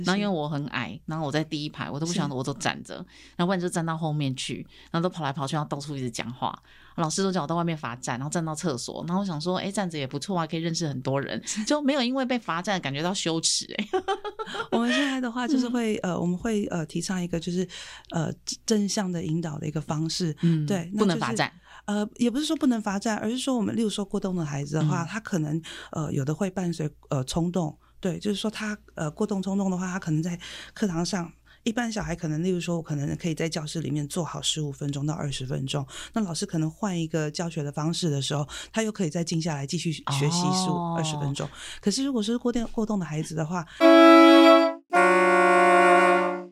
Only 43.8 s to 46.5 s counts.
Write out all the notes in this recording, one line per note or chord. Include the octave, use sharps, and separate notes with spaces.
C#4 E4
F#3 D4 F4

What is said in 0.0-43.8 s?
然后因为我很矮，然后我在第一排，我都不想我都站着，然后不然就站到后面去，然后都跑来跑去，然后到处一直讲话。老师都叫我到外面罚站，然后站到厕所。然后我想说，哎，站着也不错啊，可以认识很多人， 就没有因为被罚站感觉到羞耻。哎，我们现在的话就是会、嗯、呃，我们会呃提倡一个就是呃正向的引导的一个方式。嗯，对，不能罚站。呃，也不是说不能罚站，而是说我们，例如说过动的孩子的话，嗯、他可能呃有的会伴随呃冲动，对，就是说他呃过动冲动的话，他可能在课堂上。一般小孩可能，例如说，我可能可以在教室里面坐好十五分钟到二十分钟。那老师可能换一个教学的方式的时候，他又可以再静下来继续学习十五二十分钟。可是如果是过电过动的孩子的话，